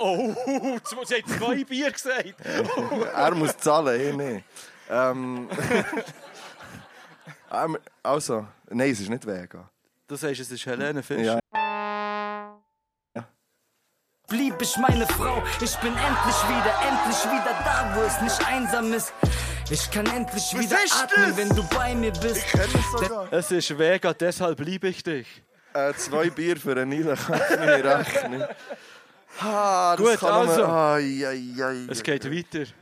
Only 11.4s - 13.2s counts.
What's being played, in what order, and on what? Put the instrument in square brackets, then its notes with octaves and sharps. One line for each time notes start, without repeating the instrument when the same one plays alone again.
[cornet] G#3 [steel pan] A5